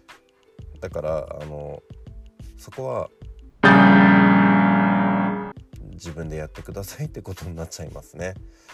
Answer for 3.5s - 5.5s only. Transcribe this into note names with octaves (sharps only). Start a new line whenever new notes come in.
A#1 C#3 G3 D#6 G6 A6